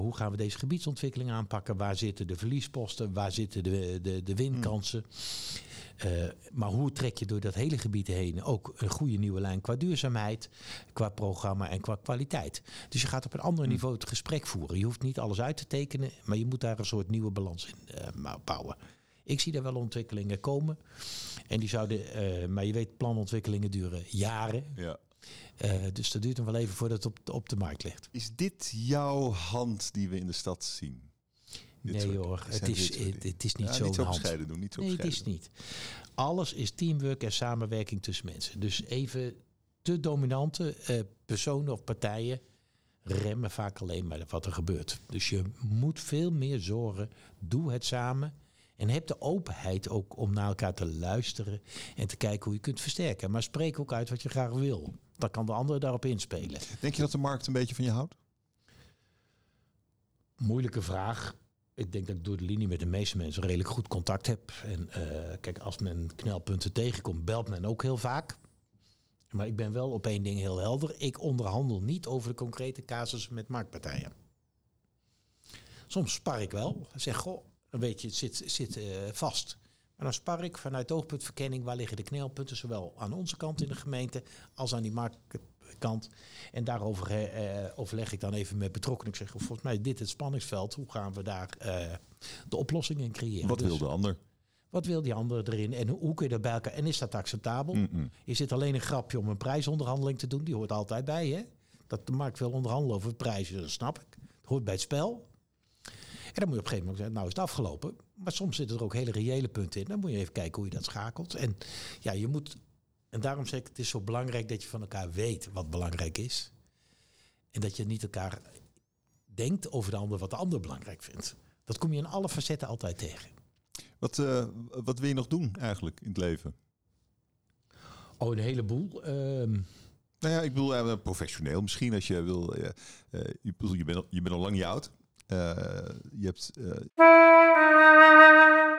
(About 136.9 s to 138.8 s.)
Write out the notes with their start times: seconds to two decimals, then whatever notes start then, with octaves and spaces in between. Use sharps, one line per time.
136.98 E4
137.55 D#4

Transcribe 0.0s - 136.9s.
Hoe gaan we deze gebiedsontwikkeling aanpakken? Waar zitten de verliesposten? Waar zitten de, de, de winkansen? Mm. Uh, maar hoe trek je door dat hele gebied heen ook een goede nieuwe lijn qua duurzaamheid, qua programma en qua kwaliteit? Dus je gaat op een ander hm. niveau het gesprek voeren. Je hoeft niet alles uit te tekenen, maar je moet daar een soort nieuwe balans in uh, bouwen. Ik zie daar wel ontwikkelingen komen. En die zouden, uh, maar je weet, planontwikkelingen duren jaren. Ja. Uh, dus dat duurt nog wel even voordat het op, op de markt ligt. Is dit jouw hand die we in de stad zien? Nee hoor, het is, het, is niet ja, zo Niet zo bescheiden doen, niet zo Nee, het is niet. Alles is teamwork en samenwerking tussen mensen. Dus even te dominante uh, personen of partijen remmen vaak alleen maar wat er gebeurt. Dus je moet veel meer zorgen. Doe het samen. En heb de openheid ook om naar elkaar te luisteren en te kijken hoe je kunt versterken. Maar spreek ook uit wat je graag wil. Dan kan de ander daarop inspelen. Denk je dat de markt een beetje van je houdt? Moeilijke vraag ik denk dat ik door de linie met de meeste mensen redelijk goed contact heb. En uh, kijk, als men knelpunten tegenkomt, belt men ook heel vaak. Maar ik ben wel op één ding heel helder. Ik onderhandel niet over de concrete casussen met marktpartijen. Soms spar ik wel. Zeg, goh, dan weet je, het zit, zit uh, vast. Maar dan spar ik vanuit oogpuntverkenning waar liggen de knelpunten, zowel aan onze kant in de gemeente als aan die marktkant. En daarover eh, overleg ik dan even met betrokkenen. Ik zeg, volgens mij is dit het spanningsveld. Hoe gaan we daar eh, de oplossing in creëren? Wat wil dus de ander? Wat wil die ander erin? En hoe, kun je dat bij elkaar? En is dat acceptabel? Is het alleen een grapje om een prijsonderhandeling te doen? Die hoort altijd bij, hè? Dat de markt wil onderhandelen over prijzen, dat snap ik. Het hoort bij het spel. En dan moet je op een gegeven moment zeggen, nou is het afgelopen. Maar soms zitten er ook hele reële punten in. Dan moet je even kijken hoe je dat schakelt. En ja, je moet. En daarom zeg ik, het is zo belangrijk dat je van elkaar weet wat belangrijk is. En dat je niet elkaar denkt over de ander wat de ander belangrijk vindt. Dat kom je in alle facetten altijd tegen. Wat, uh, wat wil je nog doen eigenlijk in het leven? Oh, een heleboel. Uh, nou ja, ik bedoel uh, professioneel misschien als je wil. Uh, je, bent, je bent al lang niet oud. Uh, je, hebt, uh,